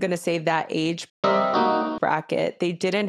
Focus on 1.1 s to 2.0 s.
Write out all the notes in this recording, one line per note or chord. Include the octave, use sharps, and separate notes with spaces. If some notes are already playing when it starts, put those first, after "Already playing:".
G3 C4 A#4 D#5 E5
A#3 D#4 F#4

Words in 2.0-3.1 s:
bracket they didn't